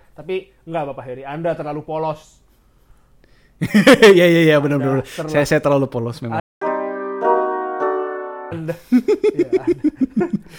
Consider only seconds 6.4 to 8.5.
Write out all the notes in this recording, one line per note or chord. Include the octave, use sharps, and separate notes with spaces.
G3 C4 D#4 G4
A#3 D#4 F#4 A#4
D4 F#4 A4 D5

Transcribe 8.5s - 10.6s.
Anda. Iya, Anda.